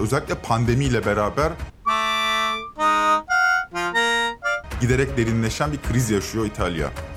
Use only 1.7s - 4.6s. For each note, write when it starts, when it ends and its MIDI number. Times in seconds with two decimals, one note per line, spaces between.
1.87 2.61 57
1.87 2.61 86
2.78 3.15 56
2.78 3.15 63
3.30 3.59 77
3.30 3.59 78
3.74 3.88 53
3.74 3.88 65
3.94 4.28 58
3.94 4.28 82
4.44 4.55 74
4.44 4.55 77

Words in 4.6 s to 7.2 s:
giderek derinleşen bir kriz yaşıyor İtalya.